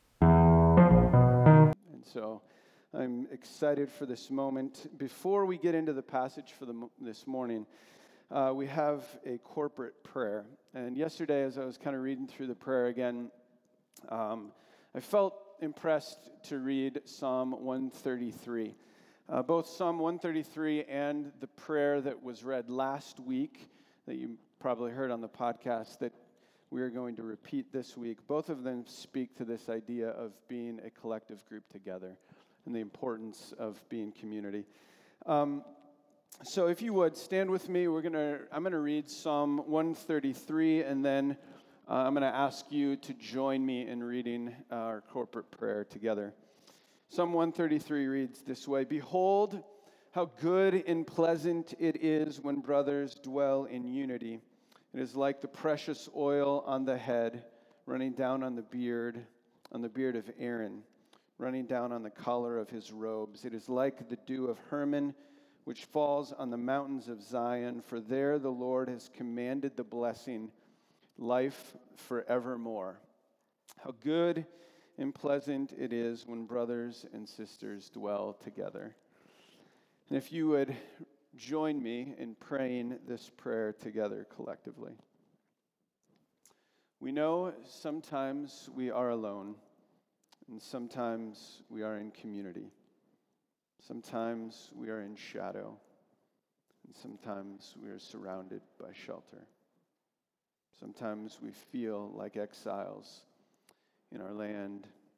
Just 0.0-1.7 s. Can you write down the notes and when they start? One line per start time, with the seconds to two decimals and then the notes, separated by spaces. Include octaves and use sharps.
0.22 E2
0.77 F3
0.90 A#1
1.13 B2
1.46 D#3